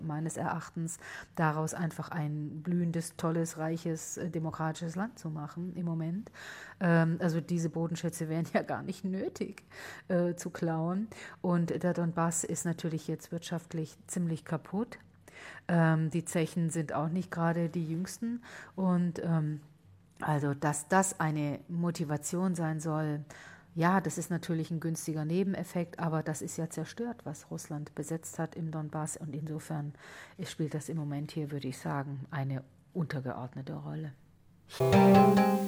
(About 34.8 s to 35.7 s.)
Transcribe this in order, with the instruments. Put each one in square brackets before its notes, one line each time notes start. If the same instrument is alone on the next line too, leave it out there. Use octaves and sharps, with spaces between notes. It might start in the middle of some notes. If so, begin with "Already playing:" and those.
Already playing: [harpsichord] C3 E3
[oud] G3 A#3
G#3 C4
G#3 C4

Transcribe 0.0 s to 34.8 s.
meines Erachtens, daraus einfach ein blühendes, tolles, reiches, äh, demokratisches Land zu machen im Moment. Ähm, also diese Bodenschätze wären ja gar nicht nötig äh, zu klauen. Und der Donbass ist natürlich jetzt wirtschaftlich ziemlich kaputt. Ähm, die Zechen sind auch nicht gerade die jüngsten. Und ähm, also, dass das eine Motivation sein soll, Ja, das ist natürlich ein günstiger Nebeneffekt, aber das ist ja zerstört, was Russland besetzt hat im Donbass. Und insofern spielt das im Moment hier, würde ich sagen, eine untergeordnete Rolle.